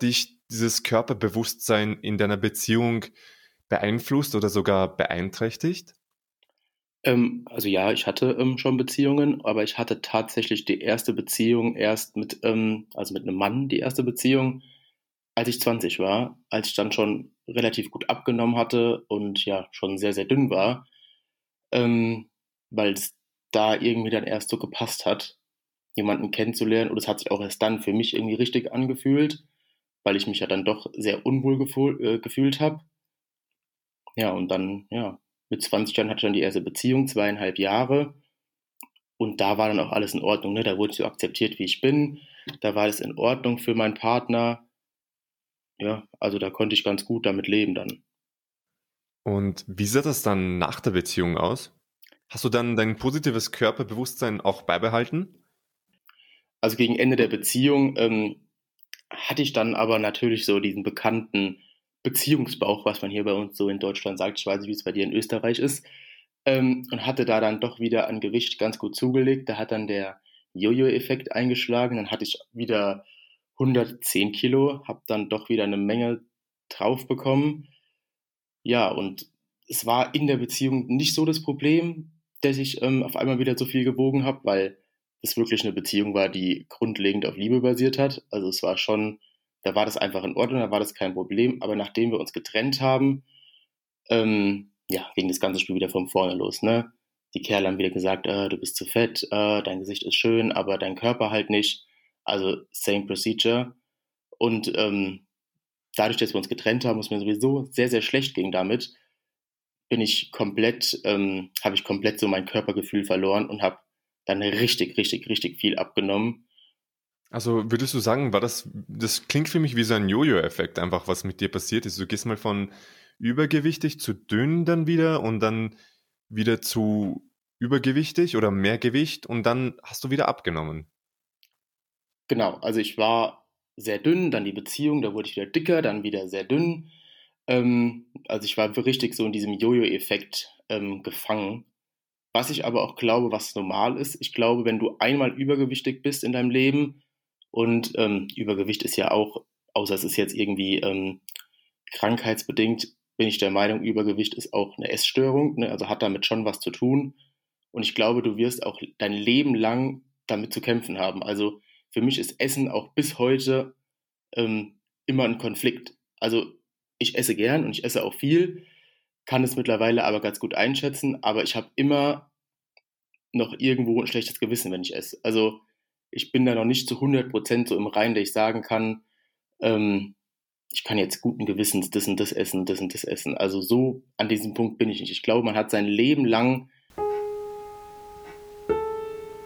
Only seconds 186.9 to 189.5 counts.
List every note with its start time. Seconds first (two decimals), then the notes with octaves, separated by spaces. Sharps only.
186.98 G#4
188.69 A4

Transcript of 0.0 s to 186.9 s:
dich dieses Körperbewusstsein in deiner Beziehung beeinflusst oder sogar beeinträchtigt? Ähm, also ja, ich hatte ähm, schon Beziehungen, aber ich hatte tatsächlich die erste Beziehung erst mit, ähm, also mit einem Mann, die erste Beziehung, als ich 20 war, als ich dann schon relativ gut abgenommen hatte und ja, schon sehr, sehr dünn war, ähm, weil es da irgendwie dann erst so gepasst hat, jemanden kennenzulernen. Und es hat sich auch erst dann für mich irgendwie richtig angefühlt, weil ich mich ja dann doch sehr unwohl gefühl, äh, gefühlt habe. Ja, und dann, ja, mit 20 Jahren hatte ich dann die erste Beziehung, zweieinhalb Jahre. Und da war dann auch alles in Ordnung. Ne? Da wurde ich so akzeptiert, wie ich bin. Da war es in Ordnung für meinen Partner. Ja, also da konnte ich ganz gut damit leben dann. Und wie sah das dann nach der Beziehung aus? Hast du dann dein positives Körperbewusstsein auch beibehalten? Also gegen Ende der Beziehung ähm, hatte ich dann aber natürlich so diesen bekannten Beziehungsbauch, was man hier bei uns so in Deutschland sagt. Ich weiß nicht, wie es bei dir in Österreich ist. Ähm, und hatte da dann doch wieder an Gewicht ganz gut zugelegt. Da hat dann der Jojo-Effekt eingeschlagen. Dann hatte ich wieder 110 Kilo, habe dann doch wieder eine Menge drauf bekommen. Ja, und es war in der Beziehung nicht so das Problem, dass ich ähm, auf einmal wieder so viel gewogen habe, weil es wirklich eine Beziehung war, die grundlegend auf Liebe basiert hat. Also es war schon da war das einfach in Ordnung, da war das kein Problem. Aber nachdem wir uns getrennt haben, ähm, ja, ging das ganze Spiel wieder von vorne los. Ne? Die Kerle haben wieder gesagt, äh, du bist zu fett, äh, dein Gesicht ist schön, aber dein Körper halt nicht. Also same procedure. Und ähm, dadurch, dass wir uns getrennt haben, was mir sowieso sehr, sehr schlecht ging damit, bin ich komplett, ähm, habe ich komplett so mein Körpergefühl verloren und habe dann richtig, richtig, richtig viel abgenommen. Also würdest du sagen, war das, das klingt für mich wie so ein Jojo-Effekt, einfach was mit dir passiert ist. Du gehst mal von übergewichtig zu dünn dann wieder und dann wieder zu übergewichtig oder mehr Gewicht und dann hast du wieder abgenommen. Genau, also ich war sehr dünn, dann die Beziehung, da wurde ich wieder dicker, dann wieder sehr dünn. Ähm, also ich war richtig so in diesem Jojo-Effekt ähm, gefangen. Was ich aber auch glaube, was normal ist, ich glaube, wenn du einmal übergewichtig bist in deinem Leben, und ähm, Übergewicht ist ja auch, außer es ist jetzt irgendwie ähm, krankheitsbedingt, bin ich der Meinung, Übergewicht ist auch eine Essstörung, ne? also hat damit schon was zu tun. Und ich glaube, du wirst auch dein Leben lang damit zu kämpfen haben. Also für mich ist Essen auch bis heute ähm, immer ein Konflikt. Also ich esse gern und ich esse auch viel, kann es mittlerweile aber ganz gut einschätzen, aber ich habe immer noch irgendwo ein schlechtes Gewissen, wenn ich esse. Also ich bin da noch nicht zu 100 Prozent so im Rein, dass ich sagen kann, ähm, ich kann jetzt guten Gewissens das und das essen, das und das essen. Also so an diesem Punkt bin ich nicht. Ich glaube, man hat sein Leben lang